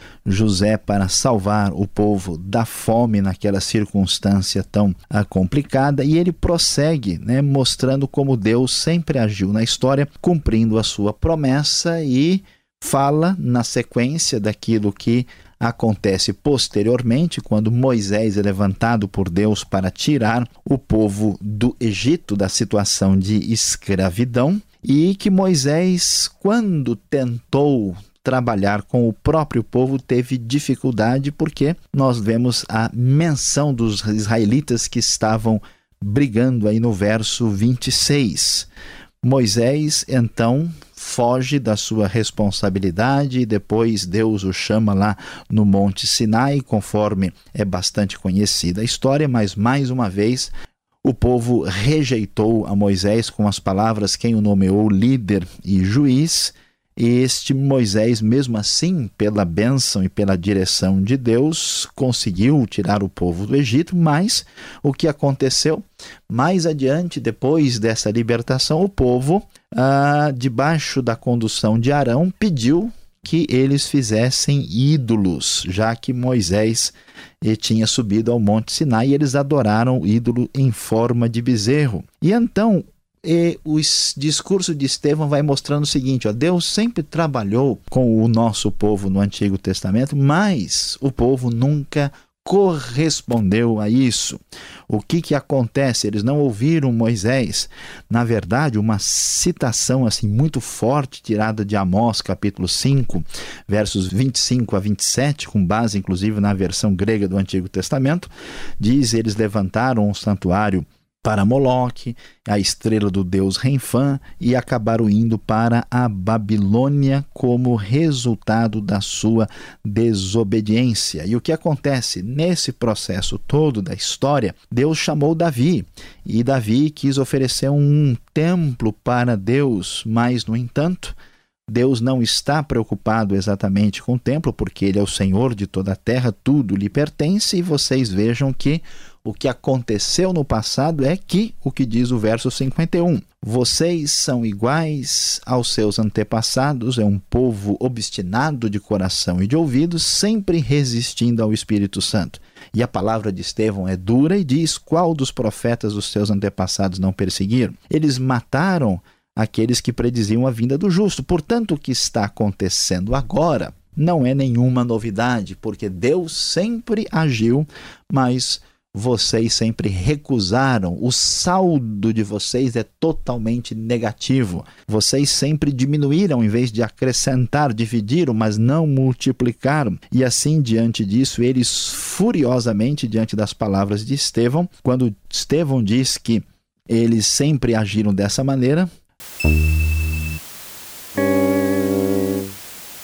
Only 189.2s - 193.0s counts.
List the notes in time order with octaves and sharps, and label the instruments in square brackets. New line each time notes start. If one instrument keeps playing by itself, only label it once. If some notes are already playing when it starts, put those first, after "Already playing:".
[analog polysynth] D#2 E7
[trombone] G2 [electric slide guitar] C#4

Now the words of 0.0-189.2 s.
José para salvar o povo da fome naquela circunstância tão ah, complicada e ele prossegue, né, mostrando como Deus sempre agiu na história, cumprindo a sua promessa e fala na sequência daquilo que acontece posteriormente, quando Moisés é levantado por Deus para tirar o povo do Egito da situação de escravidão e que Moisés, quando tentou trabalhar com o próprio povo, teve dificuldade, porque nós vemos a menção dos israelitas que estavam brigando aí no verso 26. Moisés então foge da sua responsabilidade e depois Deus o chama lá no Monte Sinai, conforme é bastante conhecida a história, mas mais uma vez o povo rejeitou a Moisés com as palavras quem o nomeou líder e juiz. este Moisés, mesmo assim, pela bênção e pela direção de Deus, conseguiu tirar o povo do Egito, mas o que aconteceu? Mais adiante, depois dessa libertação, o povo, ah, debaixo da condução de Arão, pediu que eles fizessem ídolos, já que Moisés eh, tinha subido ao Monte Sinai e eles adoraram o ídolo em forma de bezerro. E então e o discurso de Estevão vai mostrando o seguinte: ó, Deus sempre trabalhou com o nosso povo no Antigo Testamento, mas o povo nunca correspondeu a isso. O que que acontece? Eles não ouviram Moisés. Na verdade, uma citação assim muito forte tirada de Amós, capítulo 5, versos 25 a 27, com base inclusive na versão grega do Antigo Testamento, diz: eles levantaram um santuário para Moloque, a estrela do deus Renfã, e acabaram indo para a Babilônia como resultado da sua desobediência. E o que acontece nesse processo todo da história? Deus chamou Davi, e Davi quis oferecer um templo para Deus, mas, no entanto, Deus não está preocupado exatamente com o templo, porque ele é o Senhor de toda a terra, tudo lhe pertence, e vocês vejam que o que aconteceu no passado é que, o que diz o verso 51, vocês são iguais aos seus antepassados, é um povo obstinado de coração e de ouvidos, sempre resistindo ao Espírito Santo. E a palavra de Estevão é dura e diz: qual dos profetas dos seus antepassados não perseguiram? Eles mataram aqueles que prediziam a vinda do justo. Portanto, o que está acontecendo agora não é nenhuma novidade, porque Deus sempre agiu, mas vocês sempre recusaram. O saldo de vocês é totalmente negativo. Vocês sempre diminuíram em vez de acrescentar, dividiram, mas não multiplicaram. E assim, diante disso, eles furiosamente, diante das palavras de Estevão, quando Estevão diz que eles sempre agiram dessa maneira,